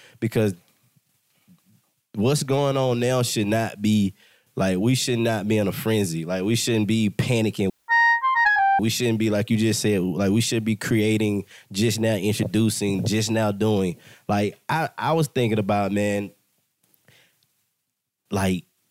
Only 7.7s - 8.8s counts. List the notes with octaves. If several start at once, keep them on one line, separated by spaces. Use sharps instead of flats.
A#5
C6
A#5
G#5
G5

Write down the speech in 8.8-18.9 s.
We shouldn't be like you just said. Like we should be creating, just now introducing, just now doing. Like I, I was thinking about man. Like